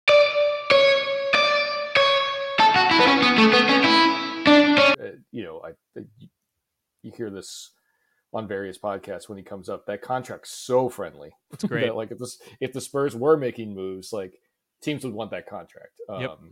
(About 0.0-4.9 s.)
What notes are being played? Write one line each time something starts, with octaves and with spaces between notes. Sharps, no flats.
D5
C#5
D5
C#5
A4
F#4
E4
B3
C#4
B3
A3
B3
C#4
E4
D4
C#4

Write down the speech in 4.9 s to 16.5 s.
uh, you know, I you hear this on various podcasts when he comes up. That contract's so friendly. it's great. like if this if the Spurs were making moves, like teams would want that contract. Um, Yep.